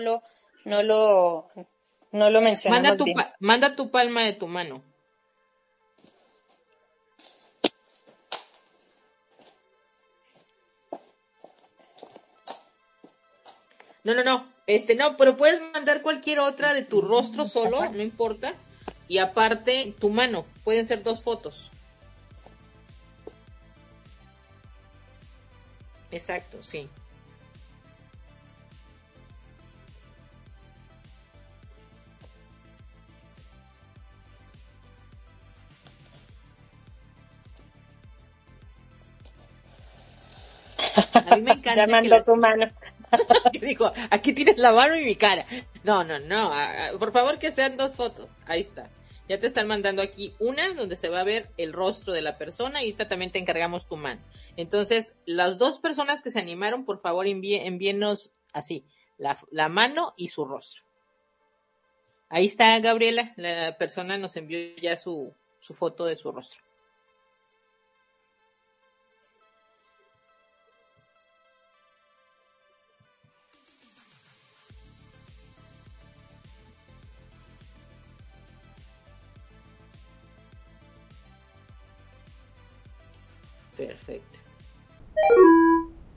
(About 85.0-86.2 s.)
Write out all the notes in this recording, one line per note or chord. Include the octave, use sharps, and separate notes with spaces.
D#5
G5
A#4
F#4
E4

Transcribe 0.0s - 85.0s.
lo, no lo, no lo mencionamos manda tu, manda tu palma de tu mano. No, no, no. Este, no, pero puedes mandar cualquier otra de tu rostro solo, no importa. Y aparte, tu mano. Pueden ser dos fotos. Exacto, sí. A mí me encanta. Ya tu mano. dijo, aquí tienes la mano y mi cara. No, no, no. Por favor que sean dos fotos. Ahí está. Ya te están mandando aquí una donde se va a ver el rostro de la persona y ahorita también te encargamos tu mano. Entonces, las dos personas que se animaron, por favor envíenos así, la, la mano y su rostro. Ahí está Gabriela, la persona nos envió ya su, su foto de su rostro. Perfecto.